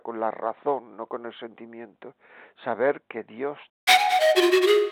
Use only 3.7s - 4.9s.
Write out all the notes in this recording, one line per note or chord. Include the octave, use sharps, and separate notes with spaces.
F#5
G#5
F#5
D#5
F#4
F4
F#4
F#4
G#4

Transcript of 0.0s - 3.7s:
con la razón, no con el sentimiento, saber que Dios